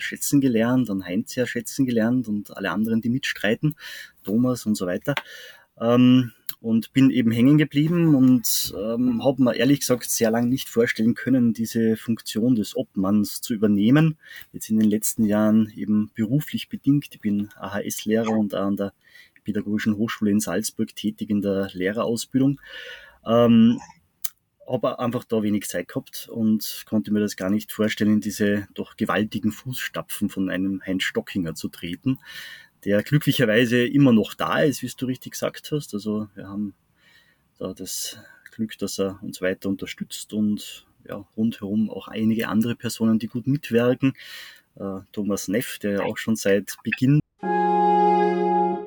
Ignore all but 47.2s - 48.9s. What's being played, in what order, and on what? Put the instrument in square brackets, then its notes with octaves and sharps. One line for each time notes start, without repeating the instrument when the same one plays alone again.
[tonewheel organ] F#3 F4 [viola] G#4 [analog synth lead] G#5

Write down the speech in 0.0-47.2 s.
schätzen gelernt, an Heinz sehr schätzen gelernt und alle anderen, die mitstreiten, Thomas und so weiter. Ähm, und bin eben hängen geblieben und ähm, habe mir ehrlich gesagt sehr lange nicht vorstellen können, diese Funktion des Obmanns zu übernehmen. Jetzt in den letzten Jahren eben beruflich bedingt. Ich bin AHS-Lehrer und auch an der Pädagogischen Hochschule in Salzburg tätig in der Lehrerausbildung. Ähm, habe einfach da wenig Zeit gehabt und konnte mir das gar nicht vorstellen, diese doch gewaltigen Fußstapfen von einem Heinz Stockinger zu treten, der glücklicherweise immer noch da ist, wie du richtig gesagt hast. Also wir haben da das Glück, dass er uns weiter unterstützt und ja, rundherum auch einige andere Personen, die gut mitwirken äh, Thomas Neff, der ja auch schon seit Beginn